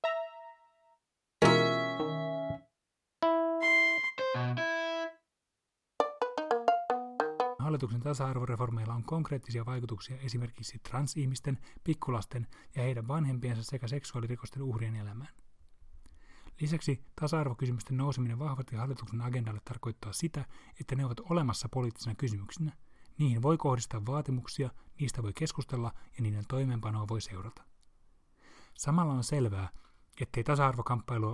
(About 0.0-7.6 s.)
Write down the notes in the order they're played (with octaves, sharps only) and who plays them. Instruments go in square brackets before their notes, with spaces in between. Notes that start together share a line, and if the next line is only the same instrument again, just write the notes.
[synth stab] E5 A#5
[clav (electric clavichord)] B2 E3 G#3 [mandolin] C#4 E5 [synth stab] F4 A#4
[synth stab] D#3
[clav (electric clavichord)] E4
[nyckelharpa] C6
[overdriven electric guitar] C5
B2
E4
[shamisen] D5
B4
D#4
A#3
F5
B3
D#3
B3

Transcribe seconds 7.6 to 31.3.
hallituksen tasa-arvoreformeilla on konkreettisia vaikutuksia esimerkiksi transihmisten, pikkulasten ja heidän vanhempiensa sekä seksuaalirikosten uhrien elämään. Lisäksi tasa-arvokysymysten nouseminen vahvasti hallituksen agendalle tarkoittaa sitä, että ne ovat olemassa poliittisena kysymyksinä. Niihin voi kohdistaa vaatimuksia, niistä voi keskustella ja niiden toimeenpanoa voi seurata. Samalla on selvää, ettei tasa-arvokamppailua